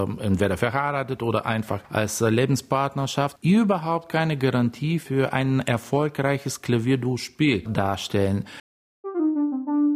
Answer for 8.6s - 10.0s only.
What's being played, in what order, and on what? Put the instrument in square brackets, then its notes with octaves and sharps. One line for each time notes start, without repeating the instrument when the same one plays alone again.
[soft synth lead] G4
F4
D#4
D4
C4
D4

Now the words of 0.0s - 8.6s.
entweder verheiratet oder einfach als Lebenspartnerschaft, überhaupt keine Garantie für ein erfolgreiches Klavier Klavierduo-Spiel darstellen.